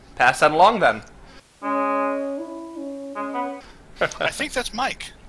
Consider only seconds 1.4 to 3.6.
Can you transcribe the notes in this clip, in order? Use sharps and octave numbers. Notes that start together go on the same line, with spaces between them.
G#3 C#4
E4
C#4
G#3 C#4
B3